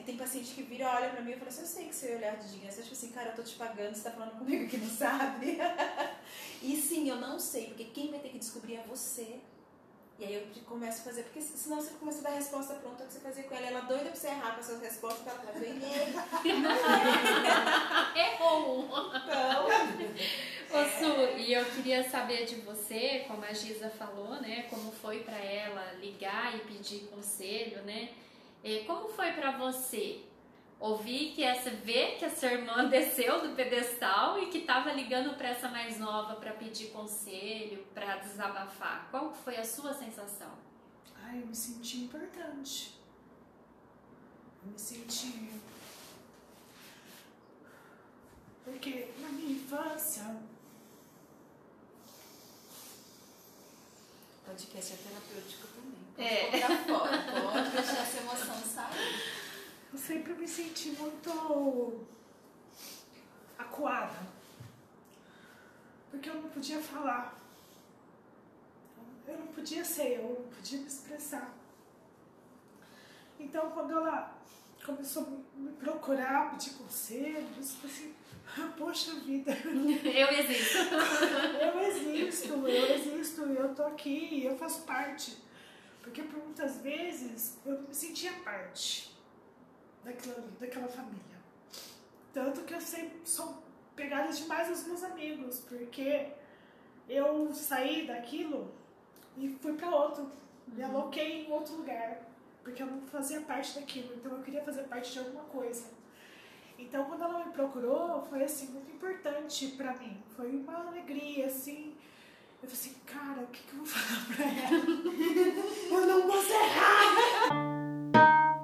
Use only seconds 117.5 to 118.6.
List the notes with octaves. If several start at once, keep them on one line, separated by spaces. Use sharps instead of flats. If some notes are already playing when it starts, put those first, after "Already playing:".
Already playing: D3 D4
D#4